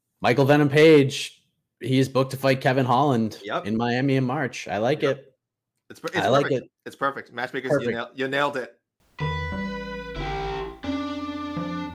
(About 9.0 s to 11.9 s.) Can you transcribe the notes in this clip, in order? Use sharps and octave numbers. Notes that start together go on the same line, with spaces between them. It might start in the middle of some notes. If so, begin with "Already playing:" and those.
E2 D#3 B4
A1 G3
G1 E4 G4
F2 C#4 D4
F3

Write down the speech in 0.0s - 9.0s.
Michael Venom Page, he is booked to fight Kevin Holland Yep. in Miami in March. I like Yep. it. It's, it's I like perfect. it. It's perfect. Matchmakers, you, nail, you nailed it.